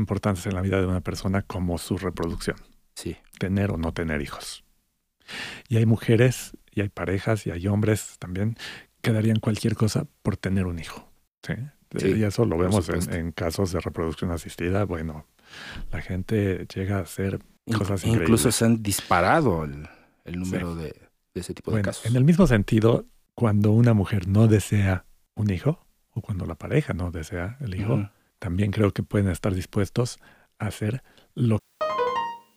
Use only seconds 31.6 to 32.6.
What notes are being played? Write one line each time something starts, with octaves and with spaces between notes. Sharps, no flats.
D#5
C6
B4
C6
A#5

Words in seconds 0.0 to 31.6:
importantes en la vida de una persona como su reproducción. Sí. Tener o no tener hijos. Y hay mujeres, y hay parejas, y hay hombres también que darían cualquier cosa por tener un hijo. Sí. y eso lo vemos en, casos de reproducción asistida. Bueno, la gente llega a hacer cosas increíbles. Incluso se han disparado el, número de, ese tipo de casos. En el mismo sentido, cuando una mujer no desea un hijo, o cuando la pareja no desea el hijo, también creo que pueden estar dispuestos a hacer lo